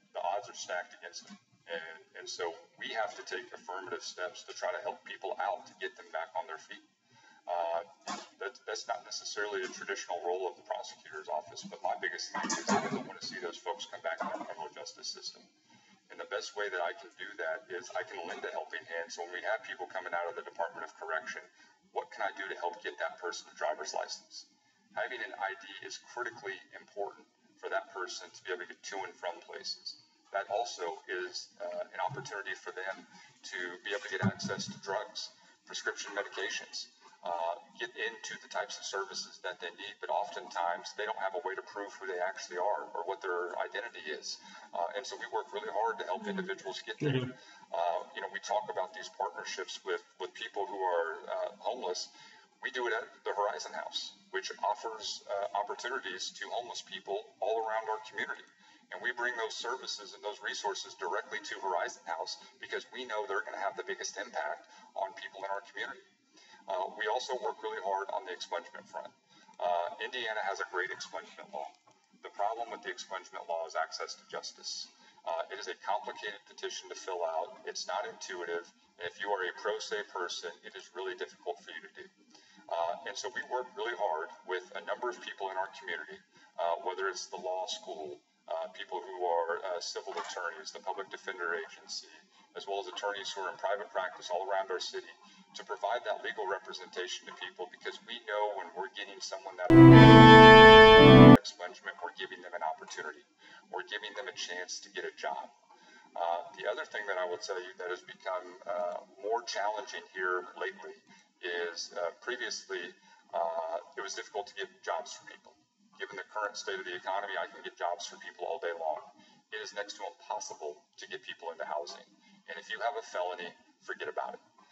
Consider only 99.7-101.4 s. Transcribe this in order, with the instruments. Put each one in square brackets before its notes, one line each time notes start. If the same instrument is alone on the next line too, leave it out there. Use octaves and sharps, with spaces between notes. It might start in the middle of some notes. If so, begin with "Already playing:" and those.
Already playing: [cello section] C3 E3 B3 E4
[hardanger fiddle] A3
[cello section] C3 E3 G3 B3 D4